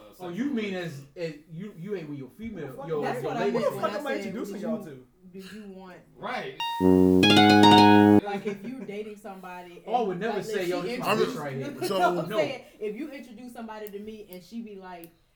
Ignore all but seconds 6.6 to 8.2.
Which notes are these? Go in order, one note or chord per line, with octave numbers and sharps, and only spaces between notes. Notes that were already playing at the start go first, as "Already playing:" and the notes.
Already playing: A#5
F#2
G#2 G#5
F5
F#5
G#5
A#5
F#5
G#5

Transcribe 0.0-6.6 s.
a Oh, you mean relationship. as, as you you ain't with your female What the your, That's your what I lady What the fuck I am I introducing y'all to? Do you want right?